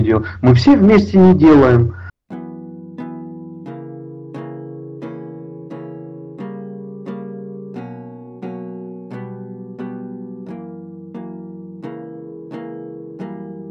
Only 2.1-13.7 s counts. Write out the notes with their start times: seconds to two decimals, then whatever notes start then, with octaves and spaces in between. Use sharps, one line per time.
2.30 F#2 E3 B3
2.98 F#2 E3 B3
3.66 C#3 E3 A#3
4.34 C#3 E3 A#3
5.02 E2 C#3 E3 A#3 C#4
5.70 E2 C#3 E3 A#3 C#4
6.38 C#3 G3 A#3
7.06 C#3 G3 A#3
7.74 B1 B2 F#3 A#3 C#4
8.42 B1 B2 F#3 A#3 C#4
9.11 B1 B2 G3 B3
9.79 B1 B2 G3 B3
10.46 F#2 E3 A#3
11.15 F#2 E3 A#3
11.83 C#2 C#3 E3 A#3
12.51 C#2 C#3 E3 A#3
13.19 F#2 E3 G3 A#3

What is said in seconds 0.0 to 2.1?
делает. Мы все вместе не делаем.